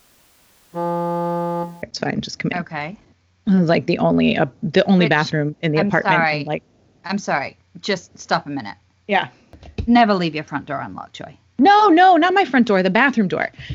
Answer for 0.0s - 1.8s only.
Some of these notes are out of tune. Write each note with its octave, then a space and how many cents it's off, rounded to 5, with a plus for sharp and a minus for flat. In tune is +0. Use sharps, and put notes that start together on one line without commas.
F3 -30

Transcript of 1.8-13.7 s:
It's fine. Just come in. okay. It was like the only uh, the only Which- bathroom in the I'm apartment. sorry. and, like, I'm sorry. Just stop a minute. yeah. Never leave your front door unlocked, Joy. No, no, not my front door, the bathroom door.